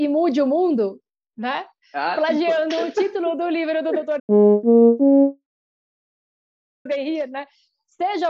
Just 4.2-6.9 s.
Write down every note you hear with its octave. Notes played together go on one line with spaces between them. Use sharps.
G#3
A#3
C#4